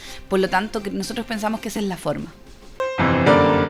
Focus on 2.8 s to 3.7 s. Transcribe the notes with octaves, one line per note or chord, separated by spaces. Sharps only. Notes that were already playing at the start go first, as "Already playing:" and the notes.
Already playing: C5
G1 F2 C3 E3
F#2 D3 G3 A#3 D5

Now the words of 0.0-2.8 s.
Por lo tanto, que nosotros pensamos que esa es la forma.